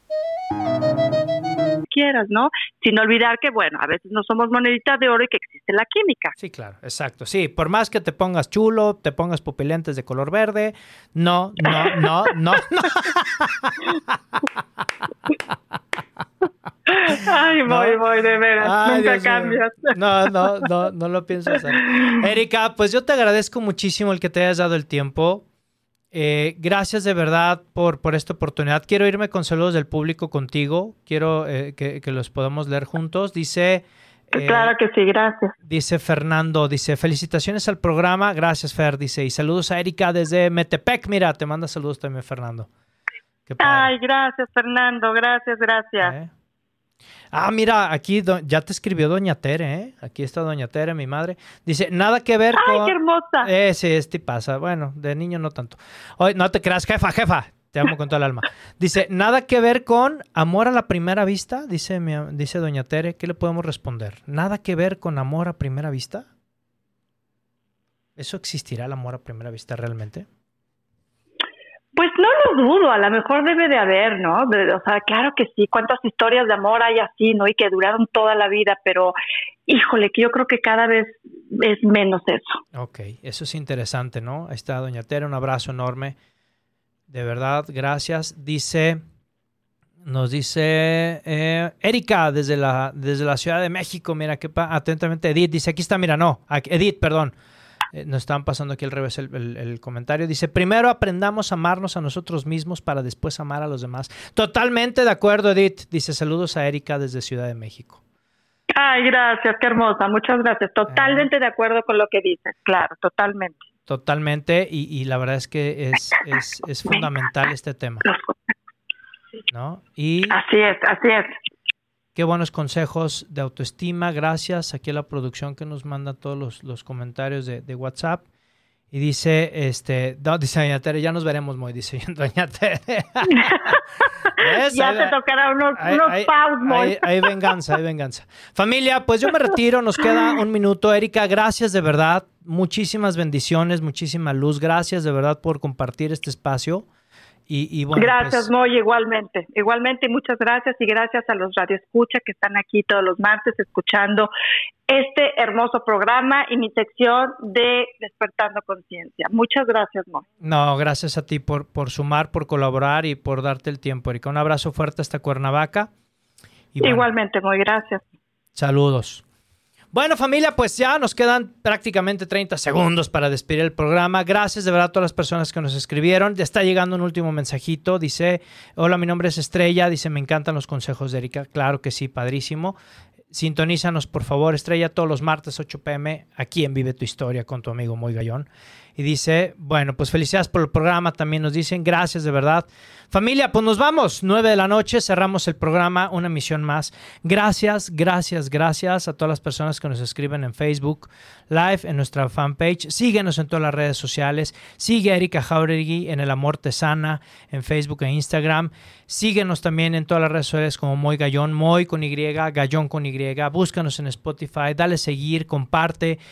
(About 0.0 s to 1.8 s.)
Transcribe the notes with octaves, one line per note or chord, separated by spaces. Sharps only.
D#5
E5
F#5
G#2 G#5
F#5
B2 E5
C#3 D#5
E5
D#3 D#5
E5
E3 F#5
D#3 E5
D#5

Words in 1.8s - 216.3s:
quieras, ¿no? Sin olvidar que, bueno, a veces no somos moneditas de oro y que existe la química. Sí, claro, exacto. Sí, por más que te pongas chulo, te pongas pupilentes de color verde, no, no, no, no, no. Ay, voy, voy, de veras. Nunca cambias. No, no, no, no lo pienso hacer. Erika, pues yo te agradezco muchísimo el que te hayas dado el tiempo. Eh, gracias de verdad por, por esta oportunidad. Quiero irme con saludos del público contigo. Quiero eh, que, los podamos leer juntos. Dice. Eh, claro que sí, gracias. Dice Fernando, dice, felicitaciones al programa, gracias Fer, dice, y saludos a Erika desde Metepec, mira, te manda saludos también Fernando. Ay, gracias Fernando, gracias, gracias. Ah, mira, aquí ya te escribió Doña Tere, ¿eh? Aquí está Doña Tere, mi madre. Dice, nada que ver con... ¡Ay, qué hermosa! Eh, sí, este pasa. Bueno, de niño no tanto. Oye, no te creas, jefa, jefa. Te amo con todo el alma. Dice, nada que ver con amor a la primera vista, dice, dice Doña Tere. ¿Qué le podemos responder? ¿Nada que ver con amor a primera vista? ¿Eso existirá el amor a primera vista realmente? Pues no lo dudo, a lo mejor debe de haber, ¿no? o sea, claro que sí, cuántas historias de amor hay así, ¿no? Y que duraron toda la vida, pero híjole, que yo creo que cada vez es menos eso. Ok, eso es interesante, ¿no? Ahí está Doña Tere, un abrazo enorme. De verdad, gracias. Dice, nos dice eh, Erika desde la, desde la Ciudad de México, mira, que atentamente Edith, dice, aquí está, mira, no, Edith, perdón. Eh, nos estaban pasando aquí al revés el, comentario. Dice, primero aprendamos a amarnos a nosotros mismos para después amar a los demás. Totalmente de acuerdo, Edith. Dice, saludos a Erika desde Ciudad de México. Ay, gracias, qué hermosa. Muchas gracias. Totalmente ah. de acuerdo con lo que dices. Claro, totalmente. Totalmente. Y, la verdad es que es, es, es fundamental este tema. ¿No? Y así es, así es. Qué buenos consejos de autoestima. Gracias. Aquí a la producción que nos manda todos los, comentarios de, WhatsApp. Y dice, este, dice Doña Tere, ya nos veremos, muy, dice Doña Tere. ya te tocará unos, unos Hay, venganza, hay venganza. Familia, pues yo me retiro, nos queda un minuto. Erika, gracias de verdad. Muchísimas bendiciones, muchísima luz. Gracias de verdad por compartir este espacio gracias, pues Moy, igualmente. Igualmente, muchas gracias y gracias a los radioescucha que están aquí todos los martes escuchando este hermoso programa y mi sección de Despertando Conciencia. Muchas gracias, Moy. No, gracias a ti por, por sumar, por colaborar y por darte el tiempo, Erika. Un abrazo fuerte hasta Cuernavaca. Igualmente, Moy, gracias. Saludos. Bueno, familia, pues ya nos quedan prácticamente 30 segundos para despedir el programa. Gracias de verdad a todas las personas que nos escribieron. Ya está llegando un último mensajito. Dice, hola, mi nombre es Estrella. Dice, me encantan los consejos de Erika. Claro que sí, padrísimo. Sintonízanos, por favor, Estrella, todos los martes 8 pm aquí en Vive tu Historia con tu amigo Muy Gallón. Y dice, bueno, pues felicidades por el programa. También nos dicen, gracias de verdad. Familia, pues nos vamos. 9 de la noche, cerramos el programa, una misión más. Gracias, gracias, gracias a todas las personas que nos escriben en Facebook Live, en nuestra fanpage. Síguenos en todas las redes sociales. Sigue a Erika Jauregui en El Amor Te Sana, en Facebook e Instagram. Síguenos también en todas las redes sociales como Moy Gallón, Moy con Y, Gallón con Y. Búscanos en Spotify, dale seguir, comparte.